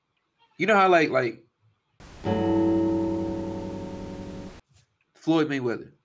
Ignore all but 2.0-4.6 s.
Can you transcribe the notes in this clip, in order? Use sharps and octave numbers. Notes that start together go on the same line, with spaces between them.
E2 G2 F#3 A3